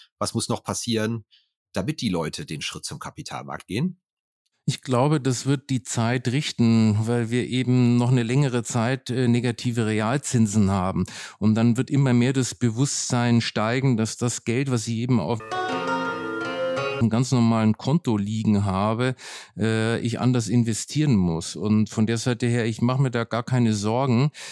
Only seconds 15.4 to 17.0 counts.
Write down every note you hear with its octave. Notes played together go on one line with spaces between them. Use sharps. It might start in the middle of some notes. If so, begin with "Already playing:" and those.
Already playing: A2
F#4
F3 C4 A#4
A#4
A2
F3 C4
C#3 C#4